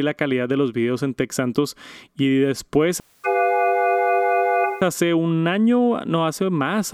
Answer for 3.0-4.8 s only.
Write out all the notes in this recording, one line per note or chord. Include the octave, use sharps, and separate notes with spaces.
G4 B4 F5 G#5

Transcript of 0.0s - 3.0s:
la calidad de los videos en Tech Santos. Y después